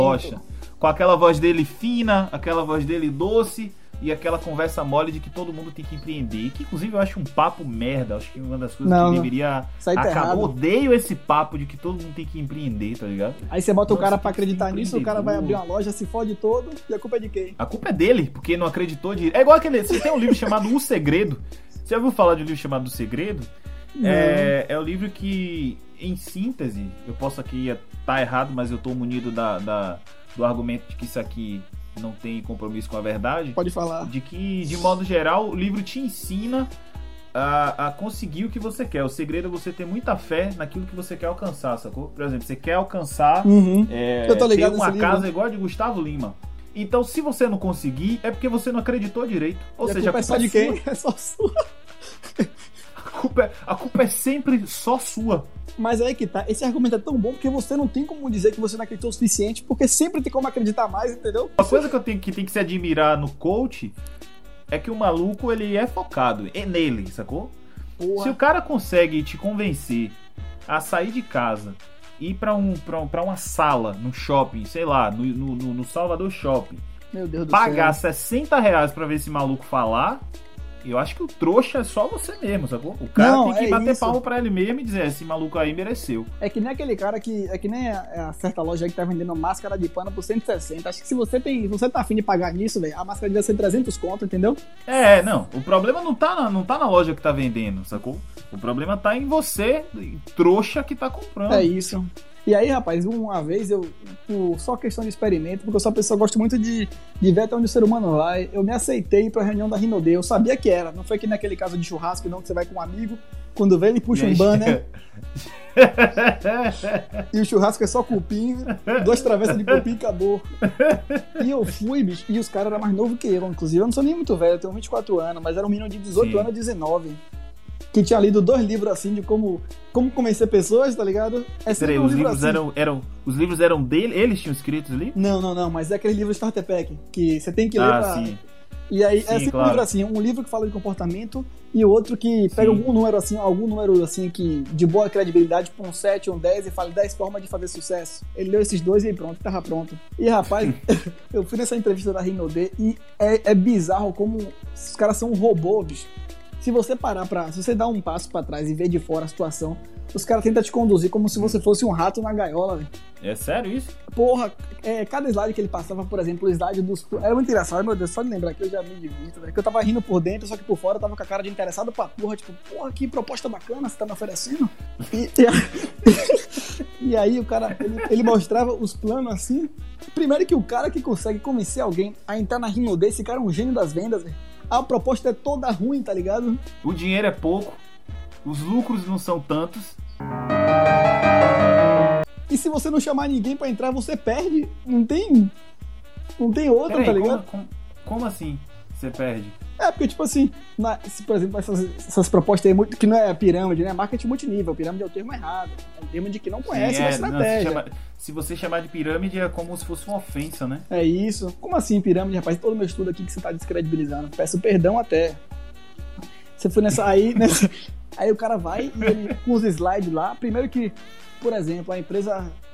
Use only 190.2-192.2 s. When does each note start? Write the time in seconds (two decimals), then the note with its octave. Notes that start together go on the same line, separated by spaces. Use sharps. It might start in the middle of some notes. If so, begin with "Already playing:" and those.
Already playing: C#2
190.31 B2
190.50 G2 D#5
190.67 D#3 D#5 G5
190.86 C#2 D#5 G5
191.04 C#2 E5 G#5
191.23 G2 D#5 G5
191.41 D#3 C#5 E5
191.59 G2 D#5
191.78 E3
191.97 D#3